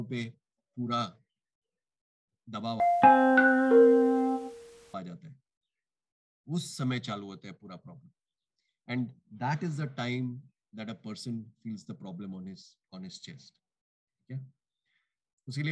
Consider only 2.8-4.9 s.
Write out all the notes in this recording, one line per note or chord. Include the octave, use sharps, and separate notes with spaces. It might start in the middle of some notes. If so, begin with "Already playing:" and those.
Already playing: F5
C4 G#5
F#6
A#4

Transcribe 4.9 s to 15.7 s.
आ जाता है। उस समय चालू होता है पूरा problem and that is the time that a person feels the problem on his on his chest ठीक है? इसीलिए